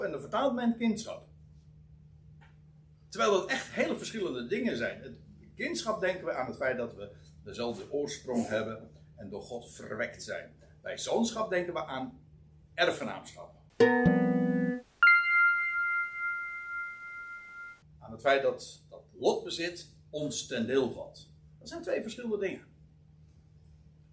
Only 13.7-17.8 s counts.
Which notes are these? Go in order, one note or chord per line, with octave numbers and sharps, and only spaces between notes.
B3 A#4
F3 G3 C4
F6 C7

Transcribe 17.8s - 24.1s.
Aan het feit dat, dat lotbezit ons ten deel valt. Dat zijn twee verschillende dingen.